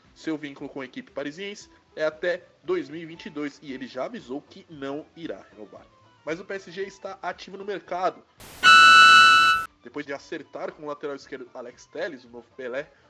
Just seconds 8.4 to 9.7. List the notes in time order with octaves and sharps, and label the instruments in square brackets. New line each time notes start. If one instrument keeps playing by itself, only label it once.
[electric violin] E6 F#6